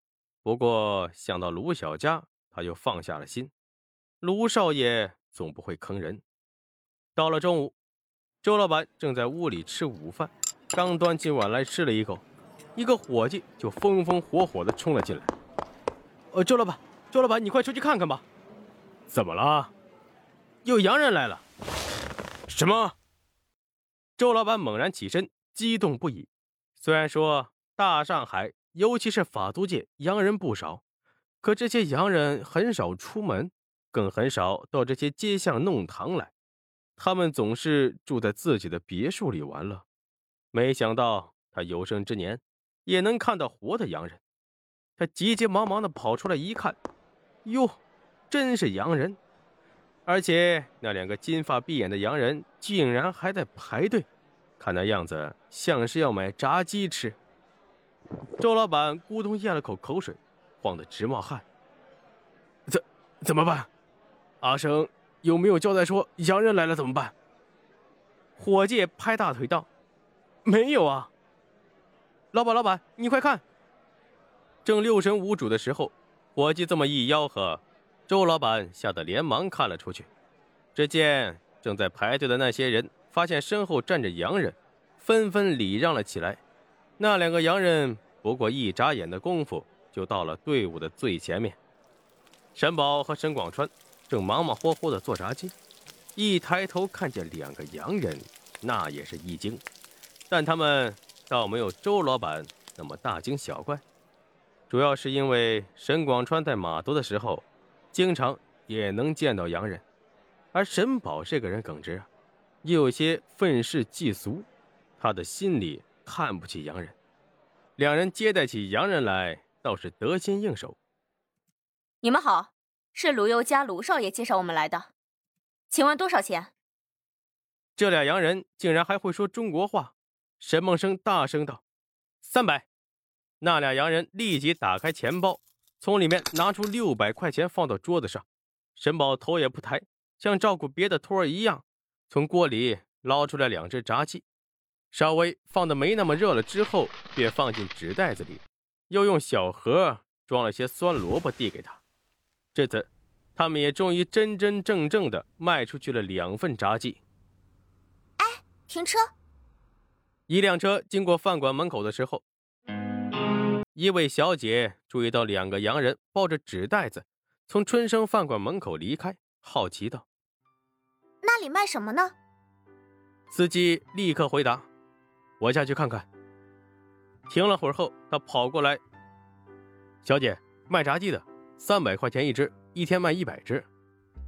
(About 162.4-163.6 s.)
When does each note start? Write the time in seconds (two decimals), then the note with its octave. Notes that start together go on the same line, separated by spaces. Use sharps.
162.68 G#2 B3
163.13 C3 D#3 F3 G#3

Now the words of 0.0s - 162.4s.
不过想到卢小佳，他就放下了心。卢少爷总不会坑人。到了中午，周老板正在屋里吃午饭，刚端起碗来吃了一口，一个伙计就风风火火地冲了进来。呃，周老板，周老板，你快出去看看吧。怎么了？有洋人来了！什么？周老板猛然起身，激动不已。虽然说大上海，尤其是法租界，洋人不少，可这些洋人很少出门，更很少到这些街巷弄堂来。他们总是住在自己的别墅里玩乐。没想到他有生之年也能看到活的洋人。他急急忙忙的跑出来一看，哟，真是洋人！而且那两个金发碧眼的洋人竟然还在排队，看那样子像是要买炸鸡吃。周老板咕咚咽了口口水，慌得直冒汗。怎怎么办？阿生有没有交代说洋人来了怎么办？伙计拍大腿道：“没有啊。”老板，老板，你快看！正六神无主的时候，伙计这么一吆喝。周老板吓得连忙看了出去，只见正在排队的那些人发现身后站着洋人，纷纷礼让了起来。那两个洋人不过一眨眼的功夫，就到了队伍的最前面。沈宝和沈广川正忙忙活活的做炸鸡，一抬头看见两个洋人，那也是一惊，但他们倒没有周老板那么大惊小怪，主要是因为沈广川在码头的时候。经常也能见到洋人，而沈宝这个人耿直啊，也有些愤世嫉俗，他的心里看不起洋人。两人接待起洋人来，倒是得心应手。你们好，是卢优家卢少爷介绍我们来的，请问多少钱？这俩洋人竟然还会说中国话，沈梦生大声道：“三百！”那俩洋人立即打开钱包。从里面拿出六百块钱放到桌子上，沈宝头也不抬，像照顾别的托儿一样，从锅里捞出来两只炸鸡，稍微放的没那么热了之后，便放进纸袋子里，又用小盒装了些酸萝卜递给他。这次，他们也终于真真正正的卖出去了两份炸鸡。哎，停车！一辆车经过饭馆门口的时候，